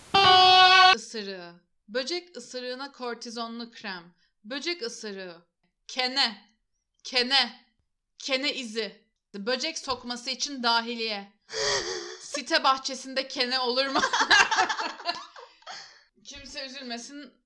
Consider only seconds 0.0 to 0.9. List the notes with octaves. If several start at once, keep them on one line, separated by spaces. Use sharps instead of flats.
G4
F#4